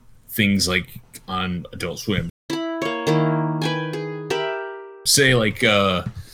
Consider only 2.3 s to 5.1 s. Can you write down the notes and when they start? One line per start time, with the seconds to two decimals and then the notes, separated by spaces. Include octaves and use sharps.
2.50 E4 B5
2.82 A#3 C#5
3.07 D#3 A#3 E4
3.62 B4 G5 G#5
3.93 G#4
4.30 G4 A#4 E5 B5